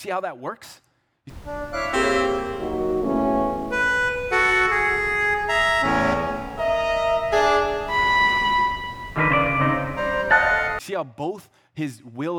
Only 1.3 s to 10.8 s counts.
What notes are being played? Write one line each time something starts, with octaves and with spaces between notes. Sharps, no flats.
D4
E4 C#5 F5 D6 E6 F#6
A#3 C4 F4 G4 G#4
F#3 A#3 D#4 F#4
C#3 E3 A3 B3 C#4
B4
F#4 A4 F#5
G#4
E5 A#5
E2 A2 C#4
A#4 D#5 E5 A#5
D4 G#4
B5
D3 D#3 F4 G#4 A#4 B4
C#3 C5 D5
C#3 C4 D#4
G3 C5 A#5
D5 D#5 F5 F#5 A5 F#6
A4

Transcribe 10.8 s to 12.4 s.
see how both his will